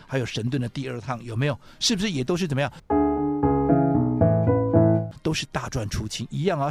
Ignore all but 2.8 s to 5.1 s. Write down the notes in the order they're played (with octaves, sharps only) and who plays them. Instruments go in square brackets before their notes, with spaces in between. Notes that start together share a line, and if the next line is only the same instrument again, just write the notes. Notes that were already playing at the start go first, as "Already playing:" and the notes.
[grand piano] D2 G#4
D3
C#2 G#4
C#3 E3
B1
A2 E3
A1 B4
A2 E3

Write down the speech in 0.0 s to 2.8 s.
还有神盾的第二趟有没有？是不是也都是怎么样？